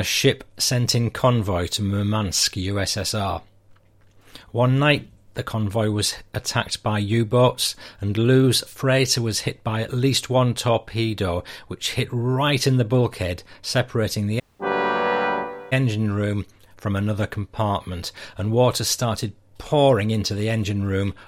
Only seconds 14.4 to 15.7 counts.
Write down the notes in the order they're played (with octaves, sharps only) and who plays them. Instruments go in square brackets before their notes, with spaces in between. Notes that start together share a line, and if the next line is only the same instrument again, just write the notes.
[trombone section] D2 G2 F#3 A#3 G4 B4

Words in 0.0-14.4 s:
ship sent in convoy to Murmansk, USSR. One night, the convoy was attacked by U-boats and Lou's freighter was hit by at least one torpedo which hit right in the bulkhead separating the